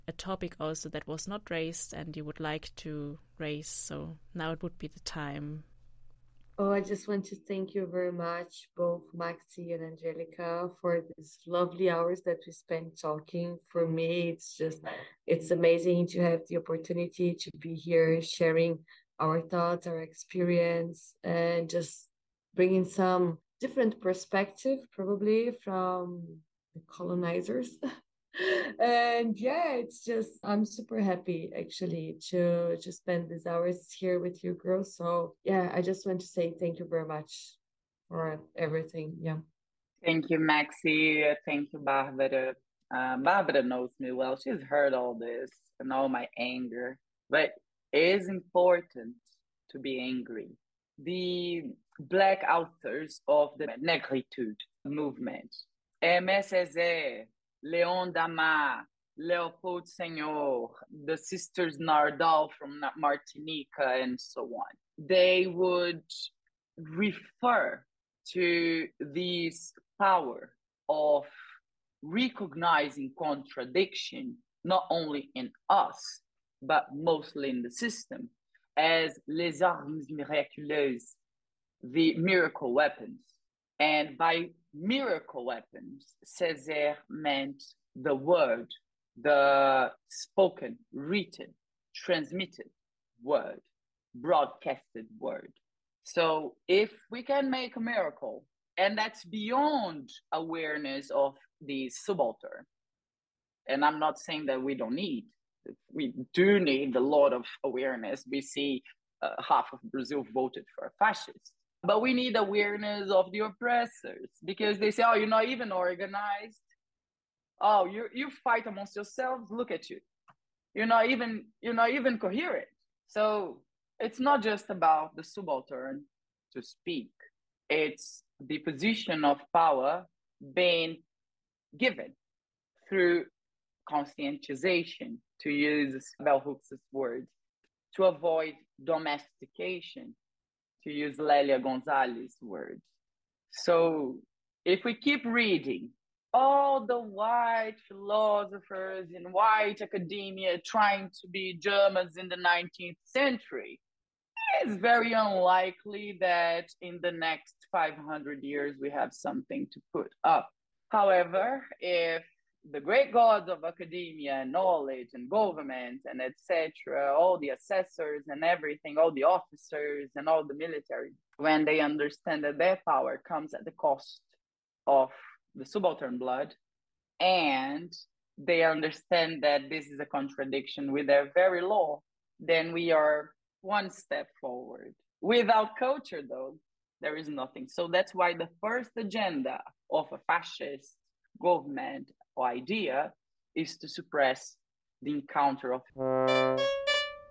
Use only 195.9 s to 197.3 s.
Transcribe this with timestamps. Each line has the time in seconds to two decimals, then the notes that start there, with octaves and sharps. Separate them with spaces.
195.98 C3
196.28 D5
196.57 C#5
196.87 D5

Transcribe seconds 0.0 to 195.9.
a topic also that was not raised and you would like to raise. So now it would be the time Oh, I just want to thank you very much, both Maxi and Angelica, for these lovely hours that we spent talking. For me, it's just, it's amazing to have the opportunity to be here sharing our thoughts, our experience, and just bringing some different perspective, probably from the colonizers and yeah, it's just I'm super happy actually to to spend these hours here with you girls. So yeah, I just want to say thank you very much for everything. Yeah. Thank you, Maxi. Thank you, Barbara. Uh, Barbara knows me well. She's heard all this and all my anger, but is important to be angry. The black authors of the negritude movement, Aimé Césaire, Leon Damas, Leopold Senghor, the sisters Nardal from Martinica, and so on. They would refer to this power of recognizing contradiction, not only in us, but mostly in the system, as les armes miraculeuses, the miracle weapons. And by miracle weapons, Césaire meant the word, the spoken, written, transmitted word, broadcasted word. So if we can make a miracle, and that's beyond awareness of the subaltern, and I'm not saying that we don't need, we do need a lot of awareness. We see uh, half of Brazil voted for fascists but we need awareness of the oppressors because they say, oh, you're not even organized. Oh, you you fight amongst yourselves. Look at you. You're not even you're not even coherent. So it's not just about the subaltern to speak. It's the position of power being given through conscientization, to use Bell Hooks' words, to avoid domestication, to use Lelia Gonzalez' words. So if we keep reading all the white philosophers in white academia trying to be Germans in the 19th century, it's very unlikely that in the next 500 years we have something to put up. However, if the great gods of academia and knowledge and government and etc all the assessors and everything all the officers and all the military when they understand that their power comes at the cost of the subaltern blood and they understand that this is a contradiction with their very law then we are one step forward. Without culture though there is nothing. So that's why the first agenda of a fascist government or idea is to suppress the encounter of